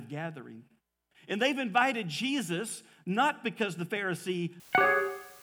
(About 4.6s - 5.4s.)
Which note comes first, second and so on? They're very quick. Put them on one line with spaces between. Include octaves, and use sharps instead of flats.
F#5 G4 C#5 G#4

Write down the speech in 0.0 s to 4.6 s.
of gathering. And they've invited Jesus not because the Pharisee